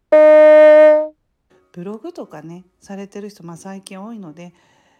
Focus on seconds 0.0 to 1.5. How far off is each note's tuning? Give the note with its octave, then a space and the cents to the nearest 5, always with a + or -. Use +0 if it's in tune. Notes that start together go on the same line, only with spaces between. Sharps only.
D#4 -30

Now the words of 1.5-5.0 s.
ブログとかねされてる人、まあ、最近多いので